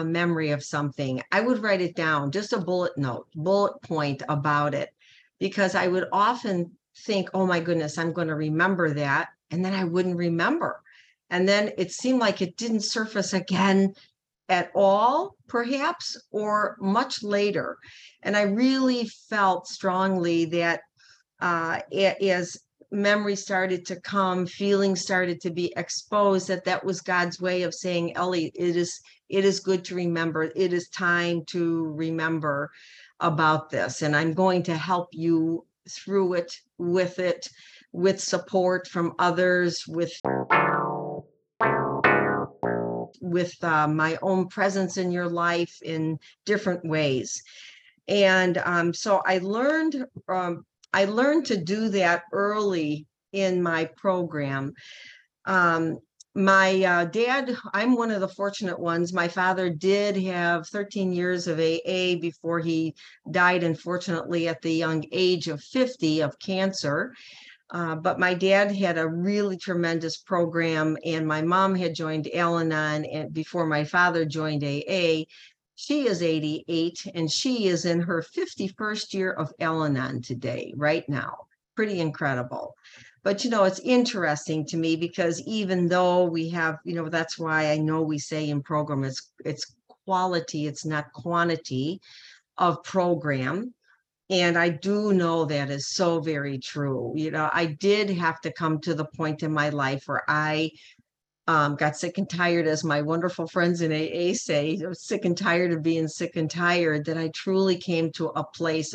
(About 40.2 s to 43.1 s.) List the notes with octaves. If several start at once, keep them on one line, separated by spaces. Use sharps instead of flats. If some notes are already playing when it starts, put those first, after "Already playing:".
C2
D3 E3 F#3 F4 A4
C#2 C3 A3
C#2 G#2 G3 B3 F4 F#4
A#1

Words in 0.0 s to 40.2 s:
memory of something. I would write it down, just a bullet note, bullet point about it, because I would often think, oh my goodness, I'm going to remember that. And then I wouldn't remember. And then it seemed like it didn't surface again at all, perhaps, or much later. And I really felt strongly that uh, as memory started to come, feelings started to be exposed, that that was God's way of saying, Ellie, it is it is good to remember. It is time to remember about this, and I'm going to help you through it, with it, with support from others, with